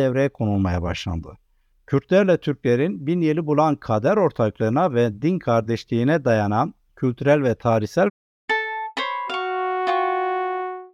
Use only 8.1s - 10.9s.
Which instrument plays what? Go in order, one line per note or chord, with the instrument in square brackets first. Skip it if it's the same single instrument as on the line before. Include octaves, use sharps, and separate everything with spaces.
[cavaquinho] A4 A5
C5 C#5 B5
[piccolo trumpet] F#4 [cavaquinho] F5 C#6
[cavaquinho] F4 G5 C#6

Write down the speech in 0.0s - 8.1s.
devreye konulmaya başlandı. Kürtlerle Türklerin bin yılı bulan kader ortaklığına ve din kardeşliğine dayanan kültürel ve tarihsel